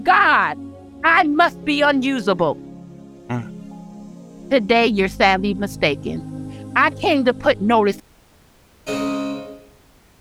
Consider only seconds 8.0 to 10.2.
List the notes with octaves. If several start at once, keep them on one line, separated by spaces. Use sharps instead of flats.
C#3 G#3 C4 D#4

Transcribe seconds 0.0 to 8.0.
God, I must be unusable. Mm. Today, you're sadly mistaken. I came to put notice